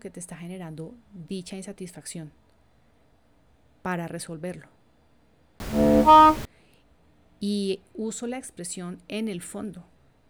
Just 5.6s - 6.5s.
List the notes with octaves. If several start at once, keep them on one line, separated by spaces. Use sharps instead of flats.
D2
D#4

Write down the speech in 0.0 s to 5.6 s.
que te está generando dicha insatisfacción para resolverlo.